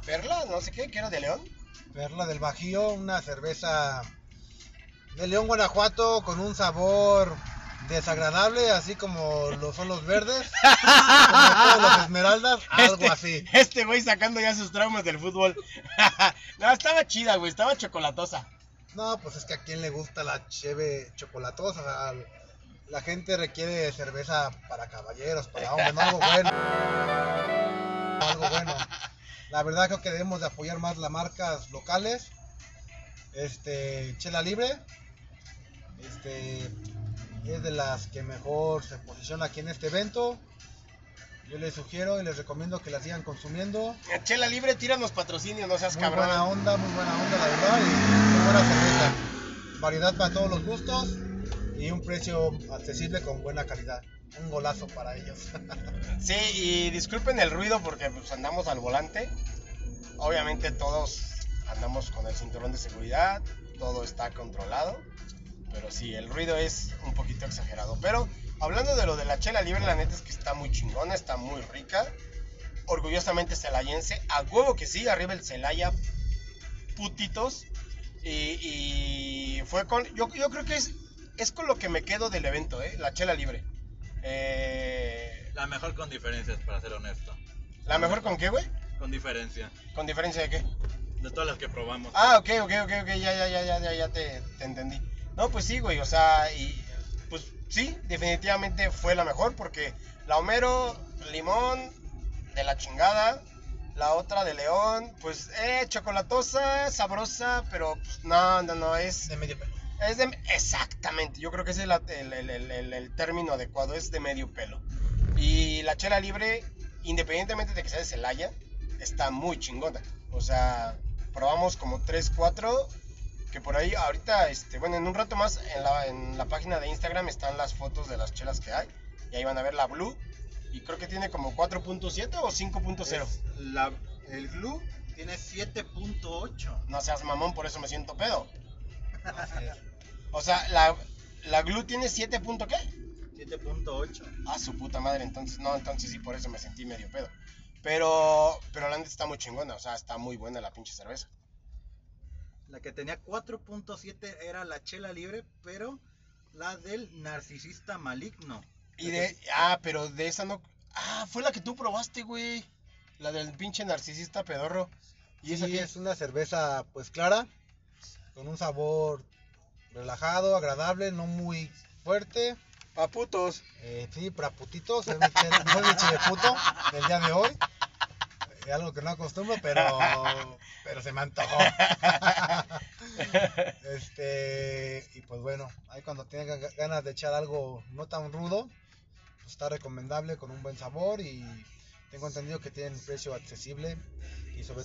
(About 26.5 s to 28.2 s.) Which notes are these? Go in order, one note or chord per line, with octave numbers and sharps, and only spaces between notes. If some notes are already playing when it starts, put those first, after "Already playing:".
Already playing: E2 D3 F#3
E5
D5
E5
D5
G#2 F#3
E5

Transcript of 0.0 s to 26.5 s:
perla, no sé qué, que era de León. Perla del Bajío, una cerveza de León, Guanajuato, con un sabor desagradable, así como lo son los verdes, como los esmeraldas, algo Este- así. Este güey sacando ya sus traumas del fútbol. no, estaba chida, güey, estaba chocolatosa. No, pues es que a quien le gusta la cheve chocolatosa, la gente requiere cerveza para caballeros, para hombres, no, algo bueno,